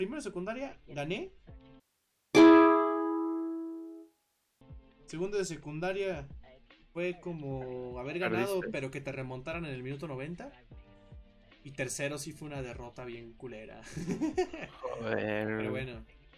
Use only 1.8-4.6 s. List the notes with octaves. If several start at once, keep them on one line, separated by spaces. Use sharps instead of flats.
E4 G#4 D6